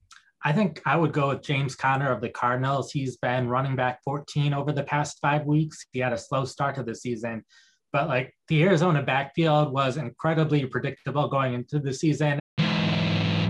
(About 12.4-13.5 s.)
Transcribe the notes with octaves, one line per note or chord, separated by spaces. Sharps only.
E2 G#2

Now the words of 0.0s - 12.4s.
I think I would go with James Conner of the Cardinals. He's been running back 14 over the past five weeks. He had a slow start to the season, but like the Arizona backfield was incredibly predictable going into the season.